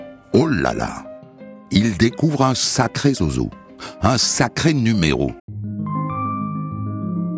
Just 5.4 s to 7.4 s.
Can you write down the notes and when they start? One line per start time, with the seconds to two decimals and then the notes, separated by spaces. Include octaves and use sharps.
5.48 G#2
5.64 G#3
5.79 D#3
5.86 C6
5.95 C4
6.09 G#2 D6
6.25 G#3
6.41 D#3
6.55 C4
6.71 G#2
6.86 G#3
7.02 F3
7.16 D#4